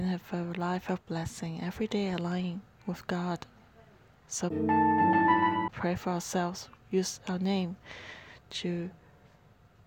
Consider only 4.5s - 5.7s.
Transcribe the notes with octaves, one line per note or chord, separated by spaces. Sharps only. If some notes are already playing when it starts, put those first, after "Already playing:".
Already playing: F#2 D#3 A3
A5
G#2 F#3 C#4 E4 A5
A5
B5
B5